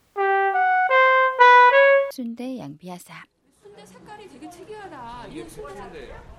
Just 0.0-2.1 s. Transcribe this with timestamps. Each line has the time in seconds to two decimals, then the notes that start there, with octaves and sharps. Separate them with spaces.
0.18 G4
0.54 F#5
0.89 C5
1.39 B4
1.72 C#5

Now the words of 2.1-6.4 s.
sundae yang biasa. 순대 색깔이 되게 특이하다. 이게 순대